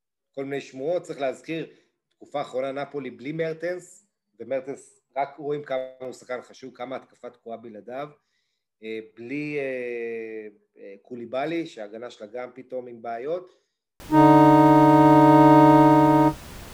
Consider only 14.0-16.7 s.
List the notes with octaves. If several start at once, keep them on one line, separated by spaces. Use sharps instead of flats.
D3 D#4